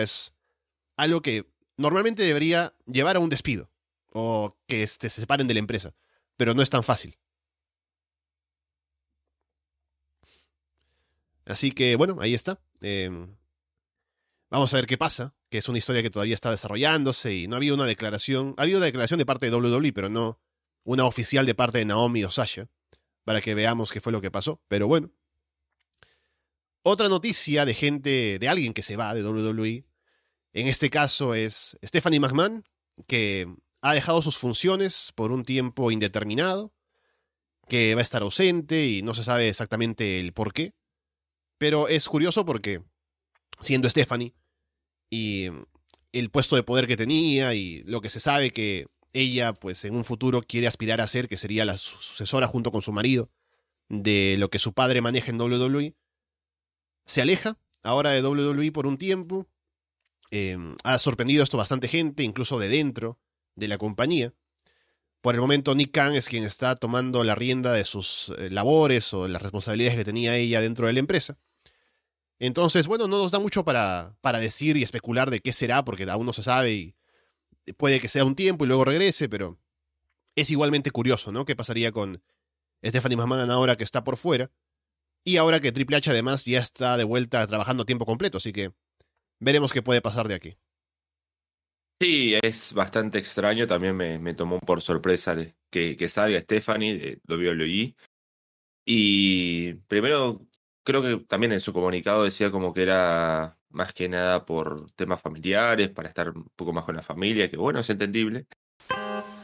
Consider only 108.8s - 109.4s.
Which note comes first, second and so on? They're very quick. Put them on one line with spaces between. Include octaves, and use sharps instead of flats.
C5 G4 G#3